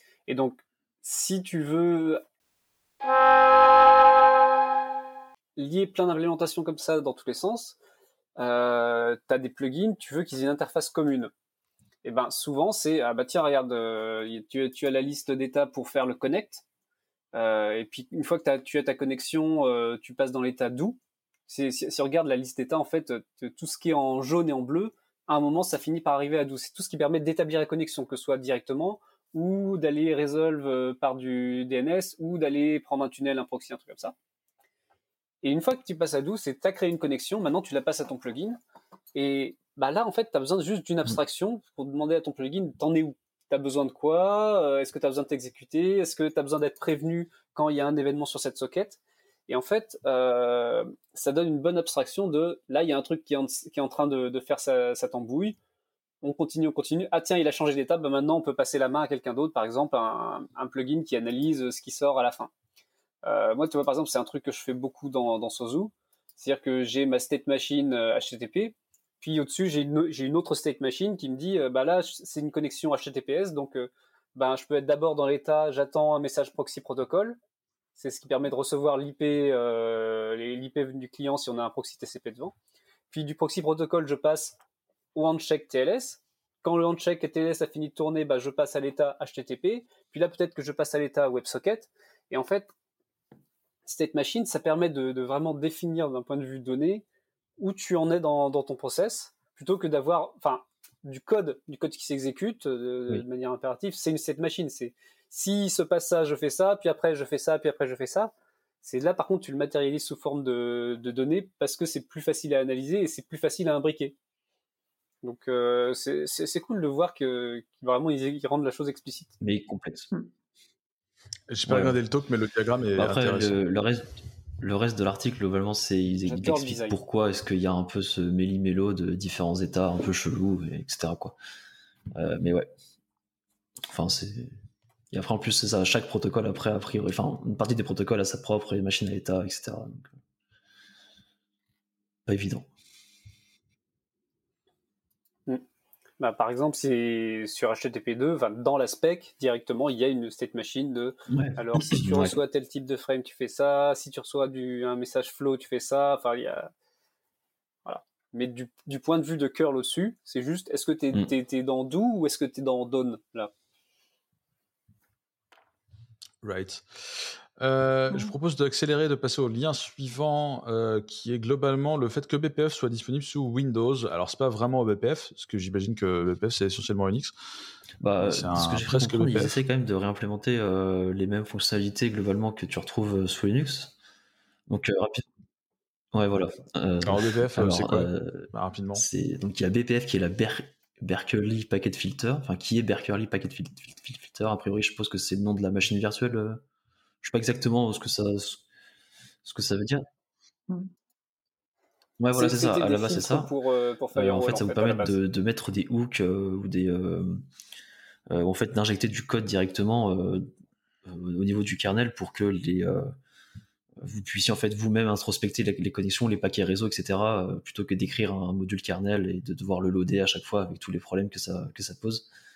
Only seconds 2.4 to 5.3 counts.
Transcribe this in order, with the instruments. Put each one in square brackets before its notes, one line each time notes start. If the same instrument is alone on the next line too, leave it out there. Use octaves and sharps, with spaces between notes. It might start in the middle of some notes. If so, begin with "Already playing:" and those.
[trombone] C4 [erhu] G#5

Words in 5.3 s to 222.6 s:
lier plein d'implémentations comme ça dans tous les sens, euh, tu as des plugins, tu veux qu'ils aient une interface commune. Et ben souvent c'est ah bah tiens regarde euh, tu, tu, as la liste d'états pour faire le connect euh, et puis une fois que as, tu as ta connexion tu passes dans l'état do si, si, on regarde la liste d'état, en fait, tout ce qui est en jaune et en bleu, à un moment, ça finit par arriver à 12. C'est tout ce qui permet d'établir la connexion, que ce soit directement ou d'aller résolve euh, par du DNS ou d'aller prendre un tunnel, un proxy, un truc comme ça. Et une fois que tu passes à 12, c'est tu as créé une connexion, maintenant tu la passes à ton plugin. Et bah là, en fait, tu as besoin juste d'une abstraction pour demander à ton plugin, t'en es où? Tu as besoin de quoi? Euh, Est-ce que tu as besoin de t'exécuter? Est-ce que tu as besoin d'être prévenu quand il y a un événement sur cette socket? Et en fait, euh, ça donne une bonne abstraction de là, il y a un truc qui est en, train de, faire sa, tambouille. On continue, on continue. Ah tiens, il a changé d'étape. Ben maintenant, on peut passer la main à quelqu'un d'autre, par exemple un, plugin qui analyse ce qui sort à la fin. Euh, moi, tu vois, par exemple, c'est un truc que je fais beaucoup dans, dans Sozu. C'est-à-dire que j'ai ma state machine HTTP, puis au-dessus j'ai une, j'ai une autre state machine qui me dit bah là c'est une connexion HTTPS, donc ben je peux être d'abord dans l'état j'attends un message proxy protocole, c'est ce qui permet de recevoir l'IP l'IP du client si on a un proxy TCP devant. Puis du proxy protocole je passe au handshake TLS quand le handshake TLS a fini de tourner, bah, je passe à l'état HTTP. Puis là, peut-être que je passe à l'état WebSocket. Et en fait, State Machine, ça permet de, vraiment définir d'un point de vue donné où tu en es dans, ton process, plutôt que d'avoir, enfin, du code, du code qui s'exécute euh, de, manière impérative. C'est une State Machine. C'est si se passe ça, je fais ça, puis après je fais ça, puis après je fais ça. C'est là, par contre, tu le matérialises sous forme de, de données parce que c'est plus facile à analyser et c'est plus facile à imbriquer. Donc euh, c'est cool de voir que vraiment ils, rendent la chose explicite. Mais complexe. Hmm. J'ai pas regardé le talk, mais le diagramme est Après, intéressant. Le, reste, le reste de l'article, globalement, c'est ils, expliquent pourquoi est-ce qu'il y a un peu ce méli-mélo de différents états un peu chelous, etc. Quoi. Euh, mais ouais. Enfin, c'est. Et après, en plus, c'est ça. Chaque protocole, après, a priori, enfin, une partie des protocoles a sa propre machine à état, etc. Donc, euh, pas évident. Bah, par exemple, c'est sur HTTP2, dans la spec, directement, il y a une state machine de. Alors, si tu reçois tel type de frame, tu fais ça. Si tu reçois du, un message flow, tu fais ça. Enfin, il y a. Voilà. Mais du, du point de vue de curl au-dessus, c'est juste, est-ce que tu es, mm. dans do ou est-ce que tu es dans done, là? Right. Euh, je propose d'accélérer, de passer au lien suivant, euh, qui est globalement le fait que BPF soit disponible sous Windows. Alors c'est pas vraiment BPF, parce que j'imagine que BPF c'est essentiellement Unix. Bah, c'est ce que j'ai presque BPF. Ils essaient quand même de réimplémenter euh, les mêmes fonctionnalités globalement que tu retrouves sous Linux. Donc rapidement. Ouais, voilà. alors BPF, c'est quoi bah, Rapidement? Donc il y a BPF qui est la Berkeley Packet Filter, enfin qui est Berkeley Packet Filter. A priori, je suppose que c'est le nom de la machine virtuelle je sais pas exactement ce que ça, ce que ça veut dire. Ouais, voilà, c'est ça. À la base, c'est ça. Pour, euh, pour euh, en fait, ça vous permet de, de, mettre des hooks euh, ou des, en fait, d'injecter du code directement au niveau du kernel pour que les vous puissiez en fait vous-même introspecter les, connexions, les paquets réseau, etc. plutôt que d'écrire un module kernel et de devoir le loader à chaque fois avec tous les problèmes que ça que ça pose.